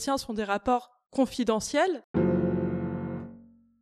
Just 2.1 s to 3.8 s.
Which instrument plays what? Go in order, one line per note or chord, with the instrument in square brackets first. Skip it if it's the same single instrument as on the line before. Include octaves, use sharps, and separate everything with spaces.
[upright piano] F#1 F#2 E3 F3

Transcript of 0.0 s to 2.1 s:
sont des rapports confidentiels